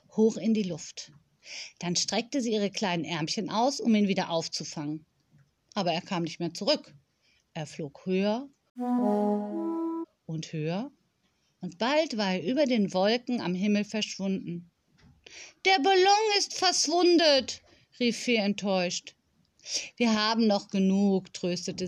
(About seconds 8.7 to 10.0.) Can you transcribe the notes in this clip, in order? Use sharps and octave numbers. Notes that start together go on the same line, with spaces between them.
B3
G#3
E4